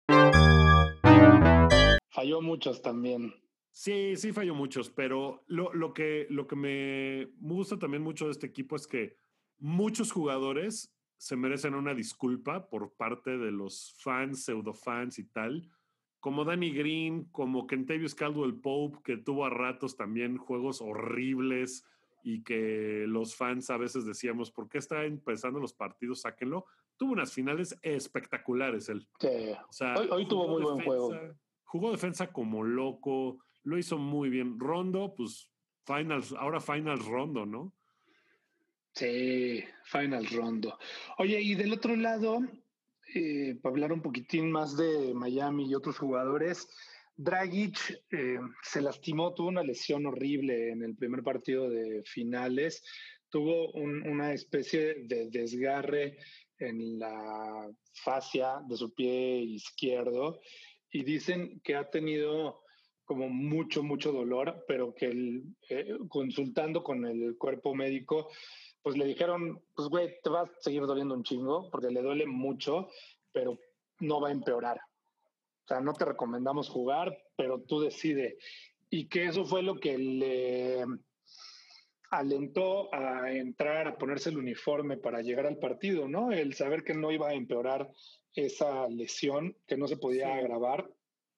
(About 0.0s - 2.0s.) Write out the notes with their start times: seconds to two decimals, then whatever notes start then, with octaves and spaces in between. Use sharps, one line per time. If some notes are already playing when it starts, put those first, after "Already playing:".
0.09 D3 G4 C5
0.32 D#2 D6 G#6
1.04 G2 B2 D4 D#4
1.41 E2 E3
1.70 G#1 D5 G6 G#6 B6